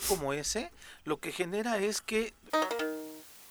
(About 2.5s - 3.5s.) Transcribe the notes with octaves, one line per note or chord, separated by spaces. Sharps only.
D#4
F#3
A#3
D#3